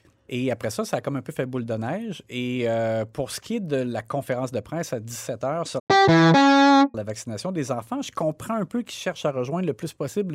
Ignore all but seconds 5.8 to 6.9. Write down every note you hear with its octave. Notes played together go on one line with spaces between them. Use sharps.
G4
E3
C#4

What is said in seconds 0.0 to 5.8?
Et après ça, ça a comme un peu fait boule de neige. Et euh, pour ce qui est de la conférence de presse à 17 h sur